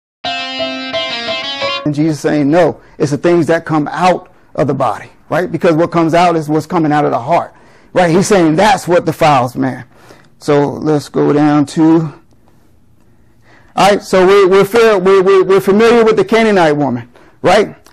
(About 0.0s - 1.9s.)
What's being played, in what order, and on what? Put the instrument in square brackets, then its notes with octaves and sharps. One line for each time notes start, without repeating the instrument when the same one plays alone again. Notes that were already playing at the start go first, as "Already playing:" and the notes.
[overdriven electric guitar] C4 [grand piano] F5
[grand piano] E5
[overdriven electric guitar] C4 [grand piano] E5
[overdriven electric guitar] A#3
[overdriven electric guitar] C4 [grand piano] E5
[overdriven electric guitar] C#4
[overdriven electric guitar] E4 [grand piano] C#5
[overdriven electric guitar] F4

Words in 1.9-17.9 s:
And Jesus saying, no, it's the things that come out of the body, right? Because what comes out is what's coming out of the heart, right? He's saying that's what defiles man. So let's go down to All right, so we, we're, we're, we're familiar with the Canaanite woman, right?